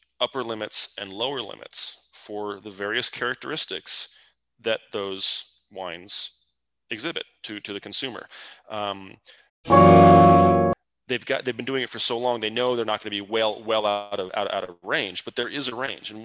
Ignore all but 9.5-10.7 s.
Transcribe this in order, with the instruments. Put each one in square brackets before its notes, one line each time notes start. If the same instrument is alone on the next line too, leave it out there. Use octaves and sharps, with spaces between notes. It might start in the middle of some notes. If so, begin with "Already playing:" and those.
[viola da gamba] F#2 E3 [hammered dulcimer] A#2 C#5 F5